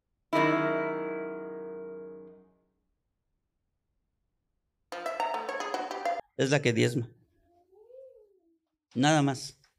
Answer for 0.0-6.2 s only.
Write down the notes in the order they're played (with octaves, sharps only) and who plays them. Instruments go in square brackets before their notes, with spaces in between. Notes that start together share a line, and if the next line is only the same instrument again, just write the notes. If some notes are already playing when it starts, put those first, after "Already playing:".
[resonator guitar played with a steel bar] F#2 D#3 G#3 E4
[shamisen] F3
E5
A#5
A3
C#5
G#4
F#4
G4
F5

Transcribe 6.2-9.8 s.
es la que diezma. Nada más.